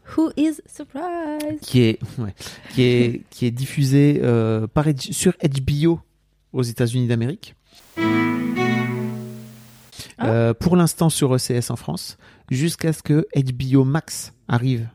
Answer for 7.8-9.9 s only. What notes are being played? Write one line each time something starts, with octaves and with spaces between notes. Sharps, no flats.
A2 E3 B3 E4
B2 A3 F#4